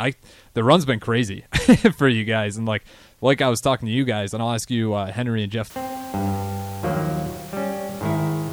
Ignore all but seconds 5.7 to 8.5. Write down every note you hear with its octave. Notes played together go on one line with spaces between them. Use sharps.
C4
G2
D#2 F3 F#3 A#3
G3 C#4
G#2 D#3 E4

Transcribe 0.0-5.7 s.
I the run's been crazy for you guys and like like I was talking to you guys and I'll ask you uh, Henry and Jeff